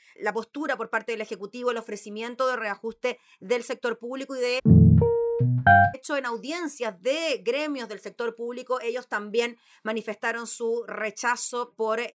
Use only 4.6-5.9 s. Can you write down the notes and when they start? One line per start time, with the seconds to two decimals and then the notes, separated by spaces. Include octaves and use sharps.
4.65 F2 A#2 D#3 A3
5.02 A#4
5.40 B2
5.66 G2 F5 G5 G6